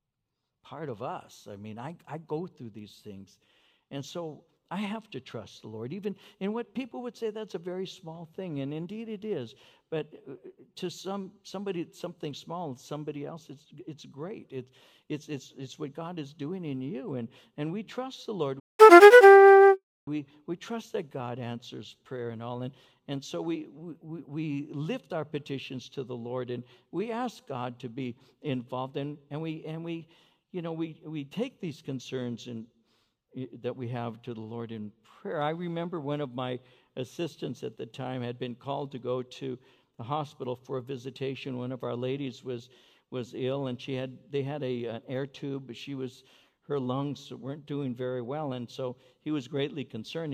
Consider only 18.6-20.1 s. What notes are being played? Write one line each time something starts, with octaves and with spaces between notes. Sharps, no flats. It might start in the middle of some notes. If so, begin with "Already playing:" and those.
A4
F4
G#4
B4
G4